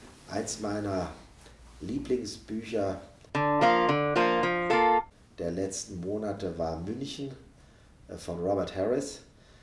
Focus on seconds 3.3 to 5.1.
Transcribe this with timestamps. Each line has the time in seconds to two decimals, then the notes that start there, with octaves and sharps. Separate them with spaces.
3.35 D3
3.61 F3 A#3 F4
3.89 D3
4.16 F3 A#3 F4
4.43 F3
4.70 A#3 F4 A4